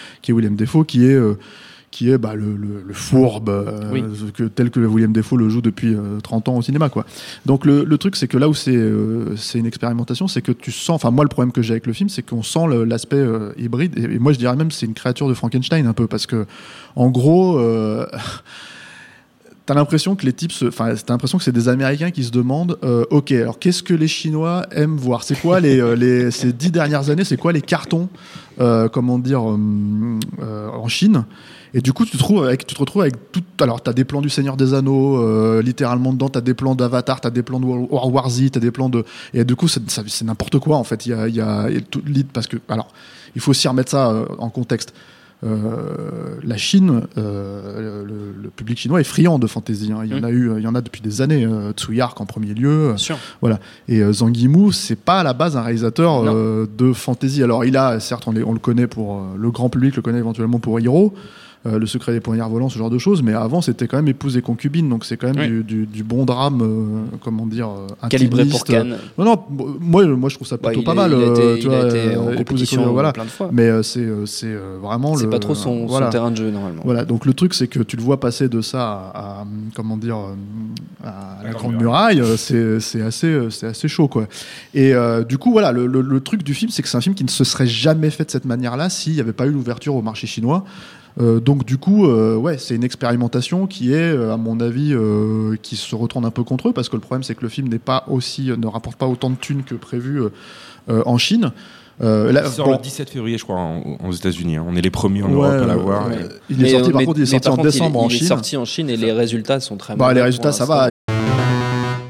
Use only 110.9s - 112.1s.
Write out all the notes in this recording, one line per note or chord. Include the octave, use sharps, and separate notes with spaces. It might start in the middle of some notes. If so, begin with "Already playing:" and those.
A2
C3
B2